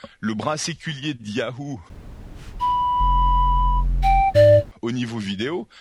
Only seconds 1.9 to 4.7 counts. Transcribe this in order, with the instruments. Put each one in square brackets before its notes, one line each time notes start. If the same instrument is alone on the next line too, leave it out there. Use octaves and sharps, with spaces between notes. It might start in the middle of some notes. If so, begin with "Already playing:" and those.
[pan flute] B5
[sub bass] F1
[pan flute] G5
[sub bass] G#2 [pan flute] D5